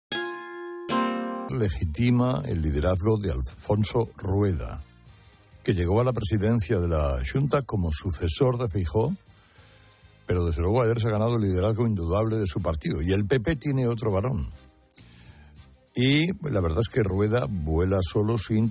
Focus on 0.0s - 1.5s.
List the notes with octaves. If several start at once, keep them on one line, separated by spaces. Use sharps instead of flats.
F4 G#5
G3 A#3 C4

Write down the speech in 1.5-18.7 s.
legitima el liderazgo de Alfonso Rueda, que llegó a la presidencia de la Junta como sucesor de Feijó, pero desde luego ayer se ha ganado el liderazgo indudable de su partido. Y el PP tiene otro varón, y la verdad es que Rueda vuela solo sin